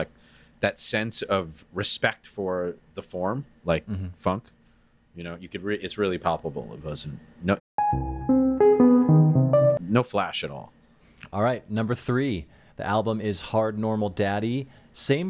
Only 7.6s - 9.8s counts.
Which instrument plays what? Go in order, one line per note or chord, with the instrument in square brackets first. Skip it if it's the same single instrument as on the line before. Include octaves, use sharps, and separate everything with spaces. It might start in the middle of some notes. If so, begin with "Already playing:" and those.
[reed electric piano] G#5
C2
C4
G#4
B3
D#3
C3
D5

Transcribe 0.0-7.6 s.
like that sense of respect for the form, like funk. You know, you could. Re- it's really palpable. It wasn't no